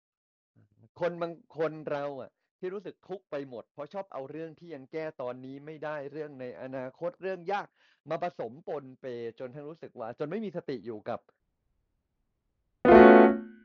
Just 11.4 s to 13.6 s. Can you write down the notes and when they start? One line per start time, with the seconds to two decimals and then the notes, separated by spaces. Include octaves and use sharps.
12.85 B3
12.88 F4
12.92 A3
12.95 F#4
12.98 C#4